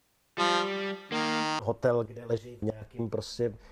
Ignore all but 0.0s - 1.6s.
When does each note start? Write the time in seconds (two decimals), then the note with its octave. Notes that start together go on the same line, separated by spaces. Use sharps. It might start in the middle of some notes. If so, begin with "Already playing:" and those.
0.38 F3 G3
1.12 D#3 A#3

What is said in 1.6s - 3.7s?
hotel, kde leží v nějakým prostě